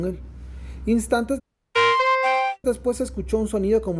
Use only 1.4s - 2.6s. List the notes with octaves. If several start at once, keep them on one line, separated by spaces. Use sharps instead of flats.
A#4 C6
C5
G5